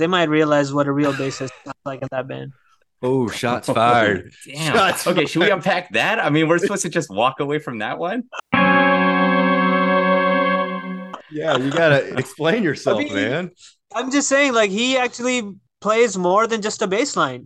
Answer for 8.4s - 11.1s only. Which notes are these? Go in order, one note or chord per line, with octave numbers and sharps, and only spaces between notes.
F#3 C4 C#4 C5 C#5 G#5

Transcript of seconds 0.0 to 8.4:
They might realize what a real bassist sounds like in that band. Oh, shots fired. Damn. Shots okay, should we unpack that? I mean, we're supposed to just walk away from that one?